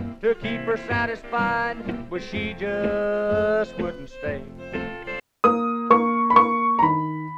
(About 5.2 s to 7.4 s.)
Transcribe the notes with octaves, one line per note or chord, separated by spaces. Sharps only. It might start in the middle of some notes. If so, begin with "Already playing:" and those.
A#3 D#6
A#3 C#6
B5
A#3 C#6
A#5
D#3 B5